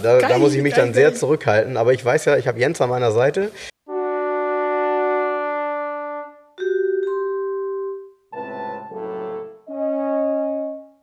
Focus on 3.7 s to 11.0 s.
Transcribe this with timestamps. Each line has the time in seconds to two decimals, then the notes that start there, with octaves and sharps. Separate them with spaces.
3.89 D4 F#4
6.58 F#4 G4
7.03 G4 C6
8.32 C#2 A2 C3 C4 B4 A5
8.90 F#1 C2 A2 A#3 A4
9.68 C#4 D#5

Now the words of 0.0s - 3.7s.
Da, da Geil, muss ich mich geil, dann sehr geil. zurückhalten. Aber ich weiß ja, ich habe Jens an meiner Seite.